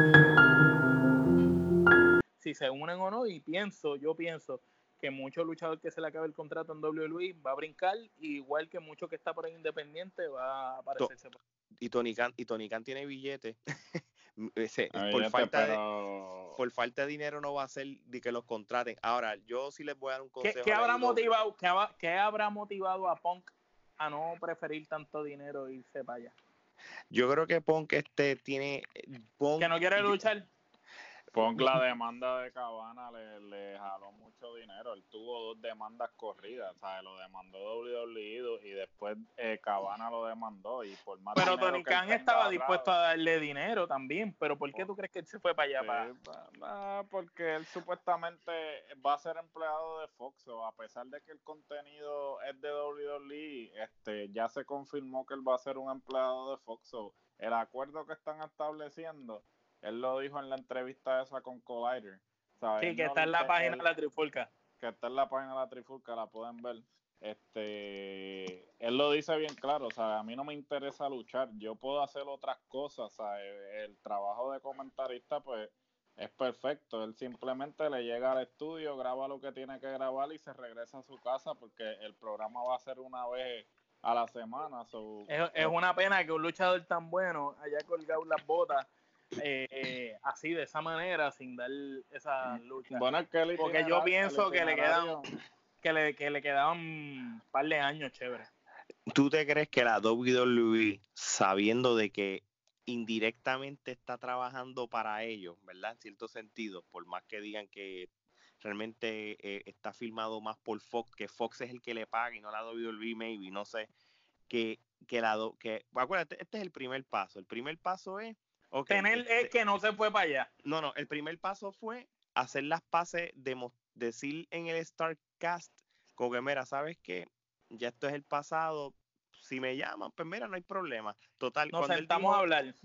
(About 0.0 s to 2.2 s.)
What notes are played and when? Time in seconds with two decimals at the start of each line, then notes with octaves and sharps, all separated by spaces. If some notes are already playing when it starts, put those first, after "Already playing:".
Already playing: D#3 G#6
0.14 D#3 G#6
0.37 C3 F6
0.59 D#3
0.81 C3
1.03 C4
1.25 F2
1.48 F2
1.70 F3
1.87 F6
1.91 F2 G#6